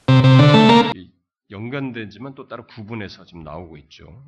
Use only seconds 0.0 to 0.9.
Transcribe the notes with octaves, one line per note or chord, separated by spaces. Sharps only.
C3
C3
D3
A3
A#3